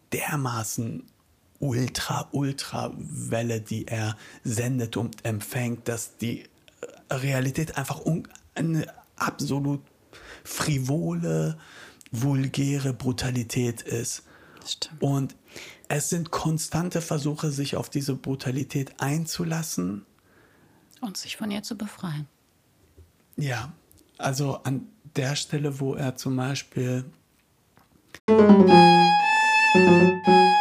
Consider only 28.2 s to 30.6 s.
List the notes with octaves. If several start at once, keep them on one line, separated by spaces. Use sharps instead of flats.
A3
G#3
G3
F#3
F3 G#5
A5
F#3
F3
F#3
F#3 G#5